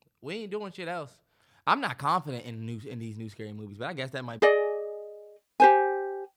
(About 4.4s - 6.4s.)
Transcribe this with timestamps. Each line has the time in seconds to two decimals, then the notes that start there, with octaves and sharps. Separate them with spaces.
4.42 G#4 D5 D#5
5.60 G4 C5 G#5